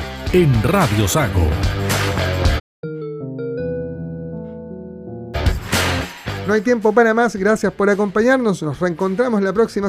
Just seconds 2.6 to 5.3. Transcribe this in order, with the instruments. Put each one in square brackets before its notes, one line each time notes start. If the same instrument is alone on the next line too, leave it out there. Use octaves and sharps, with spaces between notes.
[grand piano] D#3 [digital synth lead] A#4
[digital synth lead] A4
[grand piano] C3
[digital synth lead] A#4
[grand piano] E2 [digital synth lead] B4
[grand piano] E2
A3
F#3
A#2